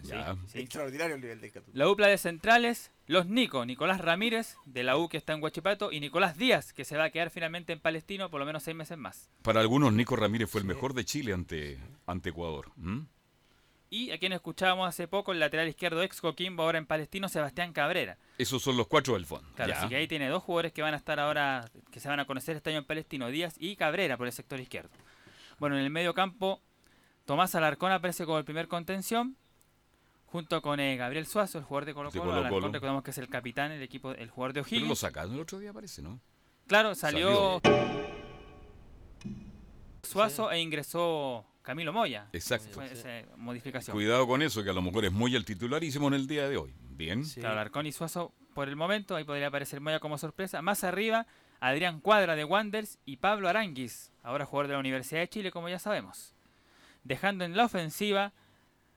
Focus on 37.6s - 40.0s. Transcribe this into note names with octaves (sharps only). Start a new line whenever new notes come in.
D4 F#4 G#4 G5